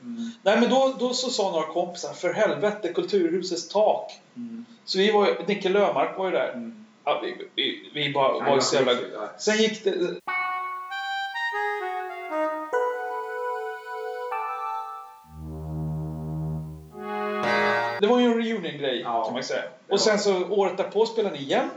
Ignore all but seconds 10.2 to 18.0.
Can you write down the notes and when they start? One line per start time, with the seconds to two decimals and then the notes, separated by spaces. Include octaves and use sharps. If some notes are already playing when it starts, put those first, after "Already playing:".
10.27 F#4
10.91 G5
11.35 A#5
11.53 G#4
11.80 F#4
12.09 F5
12.30 D#4
12.73 A4 B4 F#5 B5 F#6
14.31 G5 A5 D6 E6
15.26 D#2
16.93 G#3 F#4 G#4
17.43 A#2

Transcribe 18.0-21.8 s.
Det var ju en reunion-grej Ja. kan man säga. Och sen så året därpå spelade ni igen.